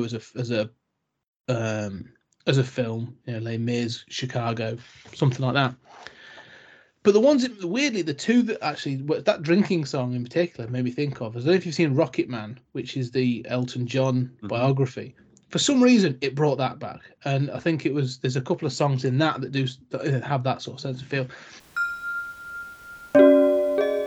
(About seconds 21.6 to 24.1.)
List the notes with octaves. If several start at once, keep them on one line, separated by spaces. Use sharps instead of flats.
F6
C#4 F#4 D5
G#4 D#5